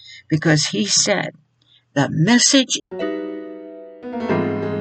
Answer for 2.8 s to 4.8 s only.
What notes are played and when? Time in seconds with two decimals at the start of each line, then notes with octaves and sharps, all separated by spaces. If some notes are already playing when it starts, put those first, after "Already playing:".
2.91 F#3
2.99 G3 D#4 F#4 B4 E5
4.03 B3
4.12 A#3
4.20 A3
4.29 G#2 E3 G3 G#3 C4 F4 A4
4.62 G#3